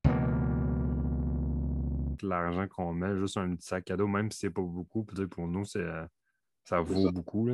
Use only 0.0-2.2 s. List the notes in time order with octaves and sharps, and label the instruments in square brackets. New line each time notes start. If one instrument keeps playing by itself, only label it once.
[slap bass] C#2 B2 E3 A#3